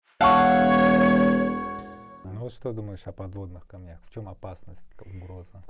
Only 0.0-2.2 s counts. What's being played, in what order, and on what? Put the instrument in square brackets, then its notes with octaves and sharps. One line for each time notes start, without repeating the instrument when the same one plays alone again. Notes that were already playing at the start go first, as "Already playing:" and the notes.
[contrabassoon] E1 [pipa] A4 F5 [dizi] C#5 [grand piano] F#5 C#6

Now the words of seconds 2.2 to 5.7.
Да. Ну вот что думаешь о подводных камнях? В чем опасность, угроза?